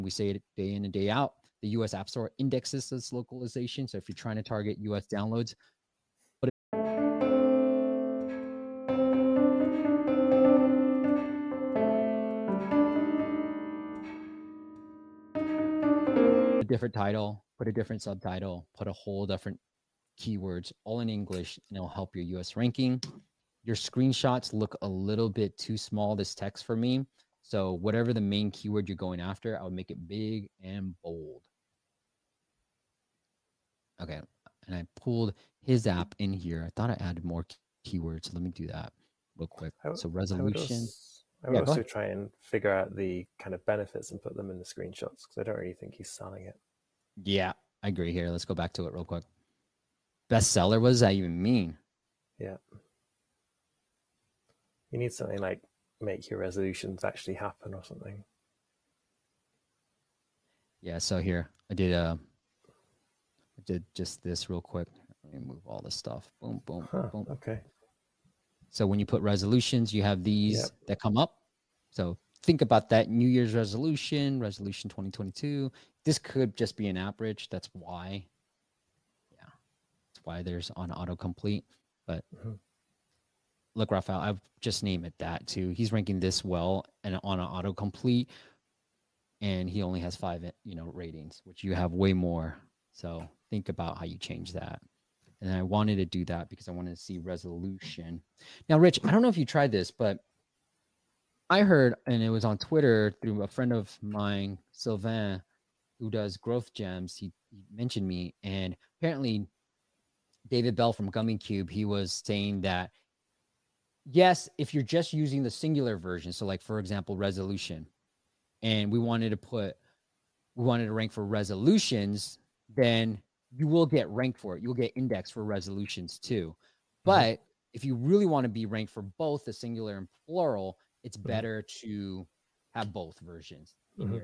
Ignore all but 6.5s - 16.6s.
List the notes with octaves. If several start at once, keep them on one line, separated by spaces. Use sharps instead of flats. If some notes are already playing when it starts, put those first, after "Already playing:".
A3
D4
C4
C4
C4
D4
D#4
D4
C4
C4
D4
C4
D4
C4
A3
G3
D4
D#4
D#4
D#4
D#4
D4
C4
A#3
C4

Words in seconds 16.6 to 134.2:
a different title, put a different subtitle, put a whole different keywords all in English, and it'll help your US ranking. Your screenshots look a little bit too small, this text for me. So, whatever the main keyword you're going after, I would make it big and bold. Okay. And I pulled his app in here. I thought I added more keywords. So let me do that real quick. so resolution. I would, also, try and figure out the kind of benefits and put them in the screenshots because I don't really think he's selling it. Yeah, I agree here. Let's go back to it real quick. Bestseller, what does that even mean? Yeah. You need something like make your resolutions actually happen or something. Yeah, so here I did a I did just this real quick. Let me move all this stuff. Boom, boom, huh, boom. Okay. So when you put resolutions, you have these yep. that come up. So think about that New Year's resolution, resolution 2022. This could just be an rich. That's why. Yeah. That's why there's on autocomplete. But mm-hmm. Look, Raphael, I've just named it that too. He's ranking this well and on an autocomplete. And he only has five, you know, ratings, which you have way more. So think about how you change that. And I wanted to do that because I wanted to see resolution. Now, Rich, I don't know if you tried this, but I heard, and it was on Twitter through a friend of mine, Sylvain, who does growth gems. He, he mentioned me, and apparently, David Bell from Gummicube, he was saying that yes, if you're just using the singular version, so like for example, resolution, and we wanted to put, we wanted to rank for resolutions, then you will get ranked for it. You'll get indexed for resolutions too. Mm-hmm. But mm-hmm. if you really want to be ranked for both the singular and plural, it's mm-hmm. better to have both versions in mm-hmm. your